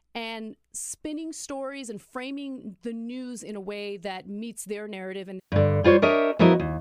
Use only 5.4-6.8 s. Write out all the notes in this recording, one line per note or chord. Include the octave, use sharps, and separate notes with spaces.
G2 D3
G3 F4 C5 C#5
D4 G4 A#4 C#5 D#5 E5
F3 B3 E4 F#4 A#4 D#5
D#2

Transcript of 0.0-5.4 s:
and spinning stories and framing the news in a way that meets their narrative and